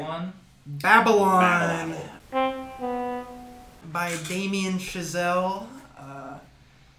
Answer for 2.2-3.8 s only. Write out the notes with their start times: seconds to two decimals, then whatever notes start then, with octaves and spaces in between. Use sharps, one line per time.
2.33 C4
2.81 B3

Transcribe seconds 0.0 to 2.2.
Babylon. Babylon, Babylon.